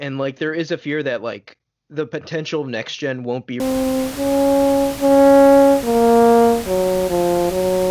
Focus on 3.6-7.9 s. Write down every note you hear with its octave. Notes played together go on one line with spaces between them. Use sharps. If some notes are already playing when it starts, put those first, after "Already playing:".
Already playing: C4
C#4
C#4
A#3
F#3
F3
F#3